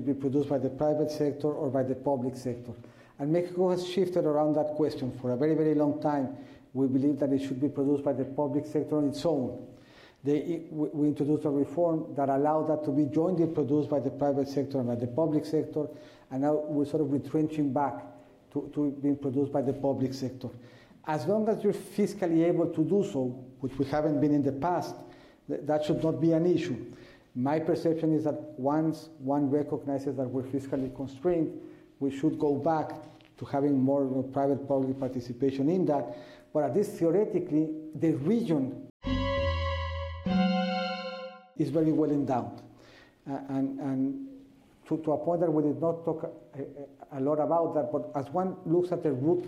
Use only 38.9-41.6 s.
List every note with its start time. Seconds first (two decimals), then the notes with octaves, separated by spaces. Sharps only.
39.04 F#1 C4 C#5 B5 C6
39.37 E2
40.26 F#3 G#3 C5 F#5 F6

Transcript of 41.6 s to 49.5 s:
is very well endowed. Uh, and, and to, to, a point that we did not talk a, a, lot about that, but as one looks at the root